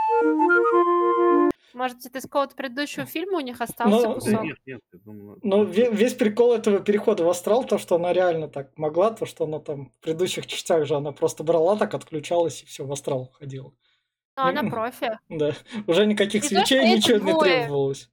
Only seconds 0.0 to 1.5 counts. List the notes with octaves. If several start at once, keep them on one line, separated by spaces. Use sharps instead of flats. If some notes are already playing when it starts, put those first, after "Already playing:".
Already playing: A5
A#4
D#4
F4 A5
F6
A#4
D#6
F4 C6
F4
A#4
F4
D4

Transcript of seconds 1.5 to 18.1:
Может, это из какого-то предыдущего фильма у них остался Ну, Да кусок. Нет, нет, я думаю... Но ве- весь прикол этого перехода в астрал, то, что она реально так могла, то, что она там в предыдущих частях же она просто брала, так отключалась и все, в астрал уходила. Но она профи. Да, уже никаких свечей, ничего не требовалось.